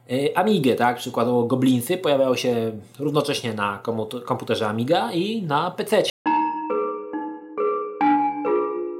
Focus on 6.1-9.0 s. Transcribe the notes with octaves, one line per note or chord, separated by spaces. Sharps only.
D#4 A#5
G#4 B4
D#4
G#4 B4
D4 G#5
F4 G#4 B4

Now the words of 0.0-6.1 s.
Amigę, tak? Przykładowo Goblinsy pojawiały się równocześnie na komputerze Amiga i na PC.